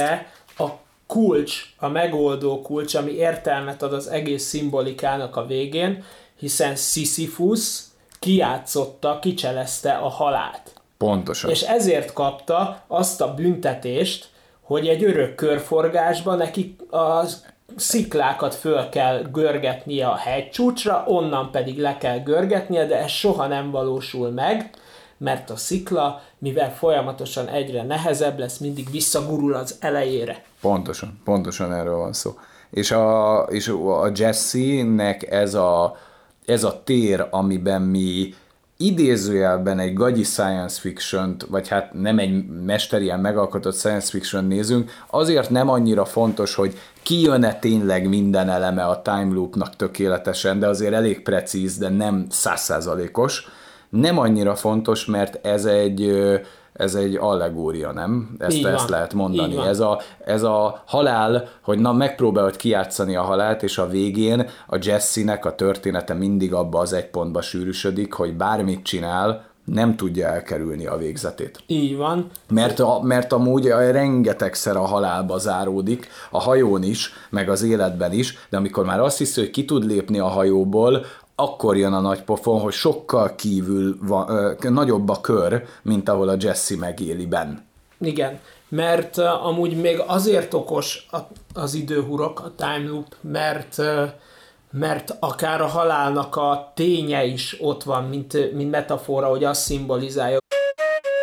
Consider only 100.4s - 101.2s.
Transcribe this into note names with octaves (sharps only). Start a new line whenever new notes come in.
C#5
D#5
C#5